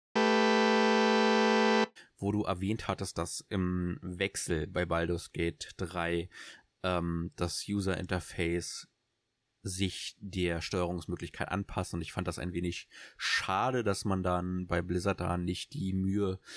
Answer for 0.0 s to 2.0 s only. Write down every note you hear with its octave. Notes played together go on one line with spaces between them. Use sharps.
A3 G4 B4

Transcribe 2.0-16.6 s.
wo du erwähnt hattest, dass im Wechsel bei Baldur's Gate 3 ähm, das User Interface sich der Steuerungsmöglichkeit anpasst und ich fand das ein wenig schade, dass man dann bei Blizzard da nicht die Mühe